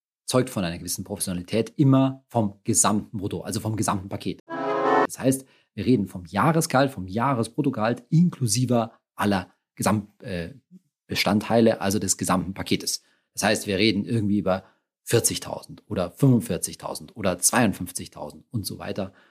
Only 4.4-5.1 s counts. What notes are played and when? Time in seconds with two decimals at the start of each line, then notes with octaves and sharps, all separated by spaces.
4.49 C#3 E3 C4 E4
4.67 E4 G#4
4.84 F#4 A4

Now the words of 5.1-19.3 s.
Das heißt, wir reden vom Jahresgehalt, vom Jahresbruttogehalt inklusive aller Gesamtbestandteile, äh, also des gesamten Paketes. Das heißt, wir reden irgendwie über 40.000 oder 45.000 oder 52.000 und so weiter.